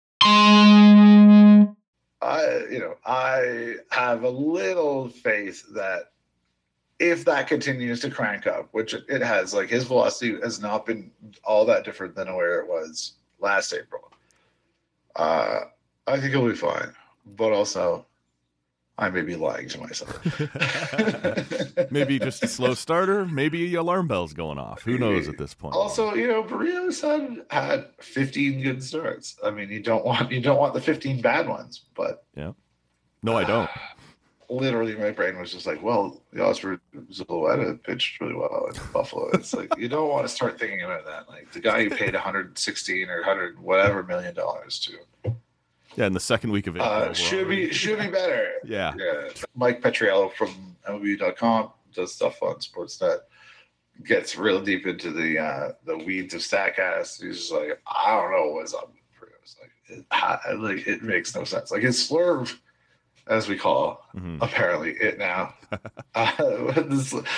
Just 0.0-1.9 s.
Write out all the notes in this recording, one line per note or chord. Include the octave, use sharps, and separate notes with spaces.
G#3 C6